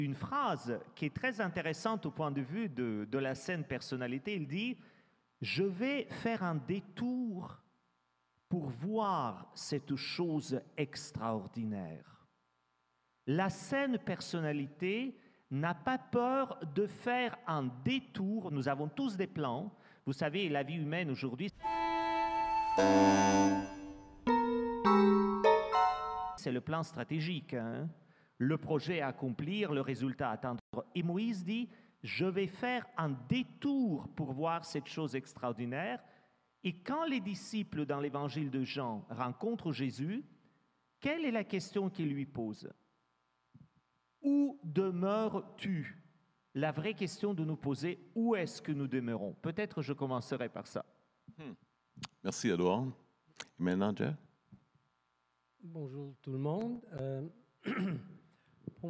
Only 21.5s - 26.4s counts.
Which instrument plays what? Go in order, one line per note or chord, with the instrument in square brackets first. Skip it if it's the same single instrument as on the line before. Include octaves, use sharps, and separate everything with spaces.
[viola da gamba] E4 [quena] A5
[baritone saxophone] G2 [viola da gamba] C#4 D4 [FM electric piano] B4 E5
[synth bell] B3 A#4 A#5
G#3 G4 A#5 B5 C#6 E6
A4 C#5 D#5 A5 A#5
F#5 A#5 C6 E6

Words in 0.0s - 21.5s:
une phrase qui est très intéressante au point de vue de, de la saine personnalité. Il dit, je vais faire un détour pour voir cette chose extraordinaire. La saine personnalité n'a pas peur de faire un détour. Nous avons tous des plans. Vous savez, la vie humaine aujourd'hui,